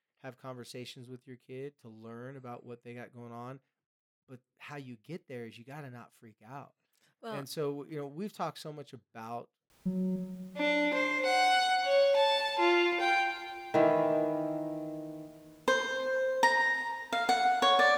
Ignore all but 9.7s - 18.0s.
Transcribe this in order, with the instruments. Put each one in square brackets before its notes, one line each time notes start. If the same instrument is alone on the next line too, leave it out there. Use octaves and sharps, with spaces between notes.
[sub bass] F#3
[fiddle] D4
C5
F#5
C#5
A5
F4
G5
[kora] D#3 E3 A#3
[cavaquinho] C5
A#5
F5
F#5
C#5
D5